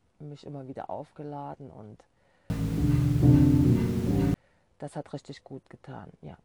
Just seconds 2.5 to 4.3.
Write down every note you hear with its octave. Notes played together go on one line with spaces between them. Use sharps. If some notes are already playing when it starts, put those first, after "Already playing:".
Already playing: A1 G#2 D#3
E1 D2 D3
F1 F2 D3 F3
A#2 F#3 A3
A1 G2 D3 G3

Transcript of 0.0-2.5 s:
mich immer wieder aufgeladen und